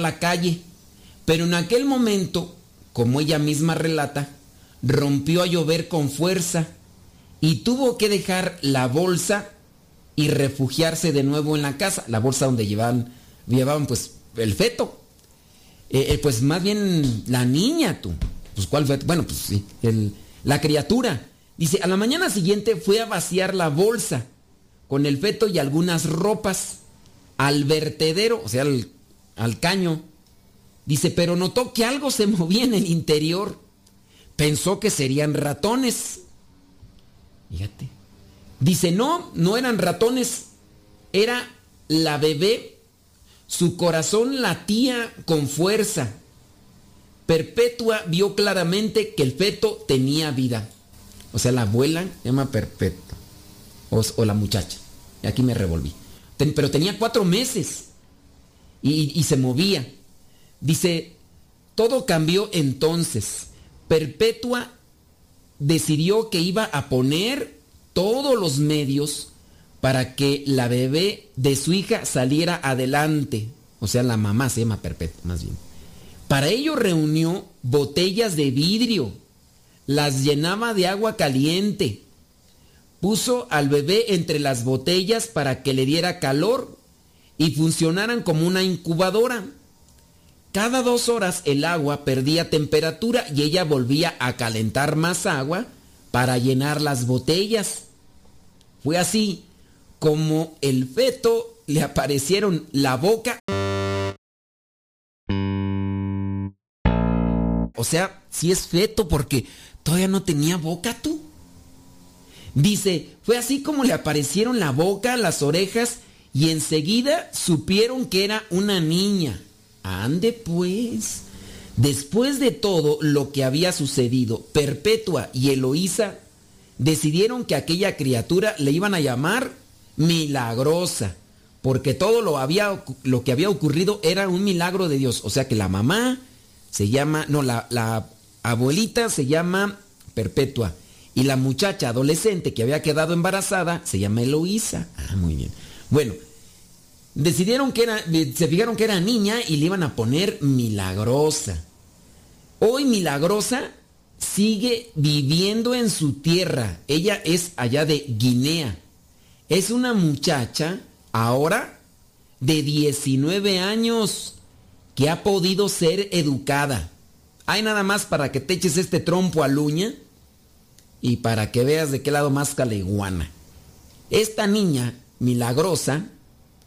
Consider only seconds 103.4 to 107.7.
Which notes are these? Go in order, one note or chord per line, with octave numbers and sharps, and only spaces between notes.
G2 G3
G2
A#1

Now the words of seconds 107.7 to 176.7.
o sea, si es feto porque todavía no tenía boca tú. Dice, fue así como le aparecieron la boca, las orejas y enseguida supieron que era una niña. Ande pues. Después de todo lo que había sucedido, Perpetua y Eloísa decidieron que aquella criatura le iban a llamar milagrosa, porque todo lo, había, lo que había ocurrido era un milagro de Dios. O sea que la mamá se llama, no, la, la abuelita se llama Perpetua y la muchacha adolescente que había quedado embarazada se llama Eloísa. Ah, muy bien. Bueno, decidieron que era, se fijaron que era niña y le iban a poner milagrosa. Hoy Milagrosa sigue viviendo en su tierra. Ella es allá de Guinea. Es una muchacha ahora de 19 años que ha podido ser educada. Hay nada más para que te eches este trompo a luña y para que veas de qué lado más caliguana. Esta niña milagrosa